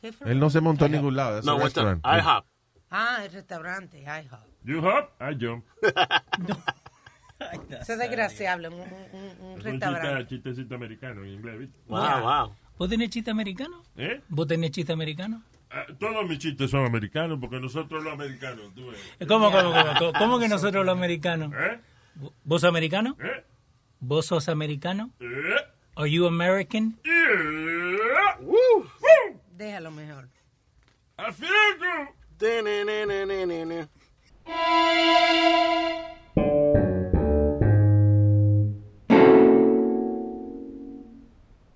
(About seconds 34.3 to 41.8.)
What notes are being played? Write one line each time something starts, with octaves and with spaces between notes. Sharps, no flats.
E4 F5
D3
F#2
D2
G#2
A#3 C4 C#4 E4 F#4 A4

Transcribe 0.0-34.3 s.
¿Qué fue? Él no se montó en ningún lado. That's No, to restaurant. IHOP. Ah, el restaurante, IHOP. You hop, I jump. Ese es desgraciable, un, un- un- un Es un restaurante. chiste- chistecito americano en inglés, ¿viste? Wow, wow. ¿Vos tenés chiste americano? ¿Eh? ¿Vos tenés chiste americano? Ah, todos mis chistes son americanos porque nosotros los americanos, tú ves. ¿Cómo, cómo, cómo, cómo, cómo que nosotros los americanos? ¿Eh? ¿Vos sos americano? ¿Eh? ¿Vos sos americano? ¿Eh? ¿Are you American? Yeah. Woo. Déjalo mejor. I feel good. Da-na-na-na-na-na.